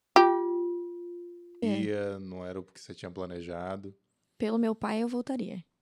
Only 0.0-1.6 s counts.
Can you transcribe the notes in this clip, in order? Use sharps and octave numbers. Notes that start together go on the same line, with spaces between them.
F4 G4